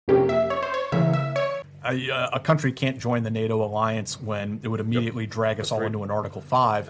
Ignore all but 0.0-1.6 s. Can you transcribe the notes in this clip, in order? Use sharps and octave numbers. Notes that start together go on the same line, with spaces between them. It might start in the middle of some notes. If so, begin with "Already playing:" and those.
F2 C3 F3 A#3 C#4 G4
E5
C#5
C5
C#5
C#3 E3 A#3 E5
E5
C#5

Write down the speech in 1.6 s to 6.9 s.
A, a country can't join the NATO alliance when it would immediately drag us all right. into an Article Five.